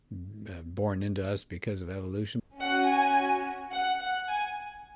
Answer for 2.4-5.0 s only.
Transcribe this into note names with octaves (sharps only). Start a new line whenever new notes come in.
C#4 F#4 F#5
G#5
F#5
F#5
G#5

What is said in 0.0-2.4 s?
uh, born into us because of evolution.